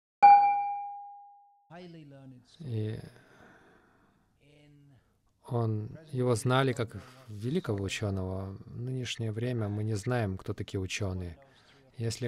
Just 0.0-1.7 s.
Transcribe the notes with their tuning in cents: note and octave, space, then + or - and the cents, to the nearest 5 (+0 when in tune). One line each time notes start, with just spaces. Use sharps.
G#5 -40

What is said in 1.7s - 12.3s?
И он, его знали как великого ученого. В нынешнее время мы не знаем, кто такие ученые. Если